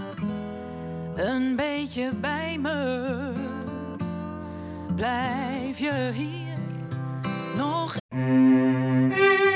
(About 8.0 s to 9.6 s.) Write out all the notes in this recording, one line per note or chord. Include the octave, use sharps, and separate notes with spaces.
C3
G4